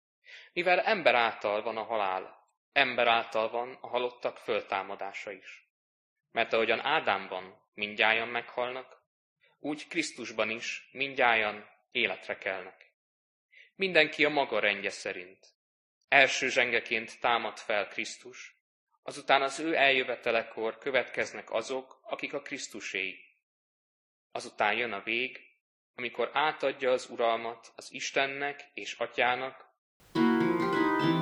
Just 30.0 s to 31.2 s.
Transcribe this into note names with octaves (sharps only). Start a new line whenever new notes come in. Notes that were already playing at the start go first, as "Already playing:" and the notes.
A#3 E4 F#4
F3
F4 G4
D#4 E4 B4
E3 C4 G5 A5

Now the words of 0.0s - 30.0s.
Mivel ember által van a halál, ember által van a halottak föltámadása is. Mert ahogyan Ádámban mindjájan meghalnak, úgy Krisztusban is mindjájan életre kelnek. Mindenki a maga rendje szerint. Első zsengeként támad fel Krisztus, azután az ő eljövetelekor következnek azok, akik a Krisztuséi. Azután jön a vég, amikor átadja az uralmat az Istennek és Atyának,